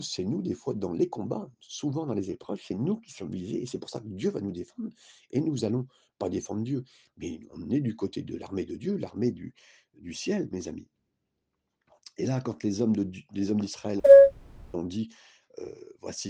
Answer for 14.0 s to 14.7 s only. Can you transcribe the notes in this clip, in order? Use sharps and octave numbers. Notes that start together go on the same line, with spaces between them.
D5
C#5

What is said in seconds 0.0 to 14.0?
c'est nous, des fois, dans les combats, souvent dans les épreuves, c'est nous qui sommes visés. Et c'est pour ça que Dieu va nous défendre. Et nous allons pas défendre Dieu. Mais on est du côté de l'armée de Dieu, l'armée du, ciel, mes amis. Et là, quand les hommes d'Israël